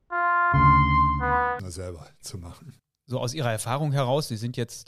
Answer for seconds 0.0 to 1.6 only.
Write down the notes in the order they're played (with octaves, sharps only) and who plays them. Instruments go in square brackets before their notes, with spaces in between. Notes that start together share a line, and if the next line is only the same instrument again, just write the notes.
[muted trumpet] F4
[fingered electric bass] D2 C#3 [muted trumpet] C6
[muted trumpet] B3